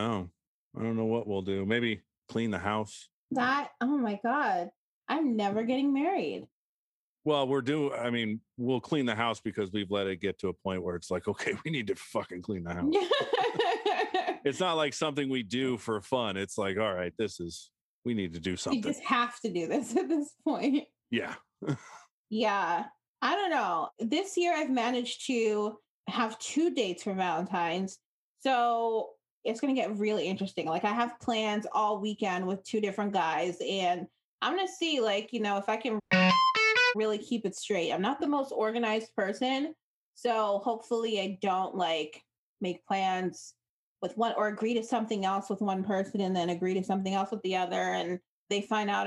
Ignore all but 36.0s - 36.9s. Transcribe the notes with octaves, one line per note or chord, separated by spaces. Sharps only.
F#3
C6
A4
B4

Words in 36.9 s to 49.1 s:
really keep it straight. I'm not the most organized person so hopefully i don't like make plans with one or agree to something else with one person and then agree to something else with the other and they find out